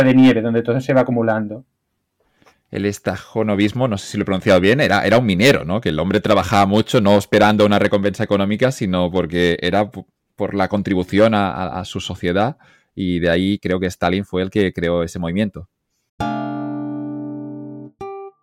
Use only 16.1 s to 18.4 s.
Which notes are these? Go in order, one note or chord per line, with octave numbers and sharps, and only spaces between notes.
C3 A3 D4 F5 G#5
G4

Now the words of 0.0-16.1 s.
de nieve donde todo se va acumulando el estajonovismo, no sé si lo he pronunciado bien, era, era un minero, ¿no? Que el hombre trabajaba mucho no esperando una recompensa económica, sino porque era por la contribución a, su sociedad y de ahí creo que Stalin fue el que creó ese movimiento.